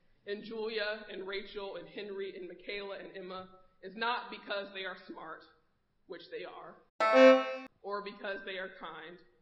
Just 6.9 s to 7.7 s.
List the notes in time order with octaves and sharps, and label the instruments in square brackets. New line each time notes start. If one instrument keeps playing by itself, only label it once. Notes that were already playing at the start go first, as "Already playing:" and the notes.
[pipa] A3
[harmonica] C4